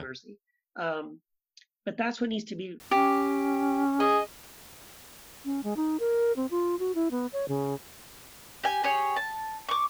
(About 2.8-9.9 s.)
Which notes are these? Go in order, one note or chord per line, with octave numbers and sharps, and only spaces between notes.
C#4 G4
G#4 D#5
C#4
G#3
D#4
A#4
C4
F4
F#4
E4
B3
C#5
C#3
G4 G#5
G4 G#4 C#5
A5
C#6 D6